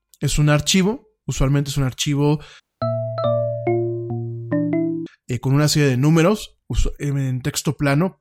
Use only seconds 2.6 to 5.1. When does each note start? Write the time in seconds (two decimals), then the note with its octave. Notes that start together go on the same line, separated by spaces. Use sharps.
2.82 A#2 E5
3.18 E5
3.24 A#2 D5
3.67 A#2 F4
4.10 A#2
4.52 E3 D4
4.73 E4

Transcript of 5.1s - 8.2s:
eh, con una serie de números en texto plano.